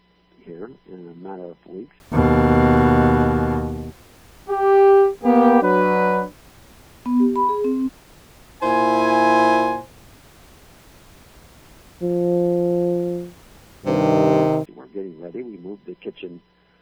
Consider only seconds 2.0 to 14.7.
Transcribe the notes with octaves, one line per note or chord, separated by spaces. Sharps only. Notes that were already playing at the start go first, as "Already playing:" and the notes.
D#2 B2
G4
A#3 B3 G4
F#3 D4 B4
B3
G4
B5
G#4
C4
A#2 E4 C5 G#5
F3
G2 C3 D#3